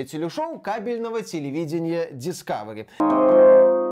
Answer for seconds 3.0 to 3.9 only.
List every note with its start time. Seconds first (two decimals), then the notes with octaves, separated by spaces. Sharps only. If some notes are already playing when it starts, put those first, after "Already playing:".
Already playing: D#3 G#3 D#4 C#5 D#5 F5
3.10 C3
3.29 F3 G#3